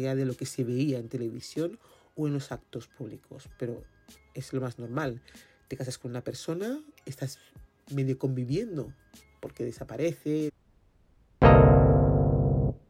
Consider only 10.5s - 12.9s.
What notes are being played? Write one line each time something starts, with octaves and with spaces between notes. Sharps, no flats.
G1 C2 A#3 A4 D#5 A#5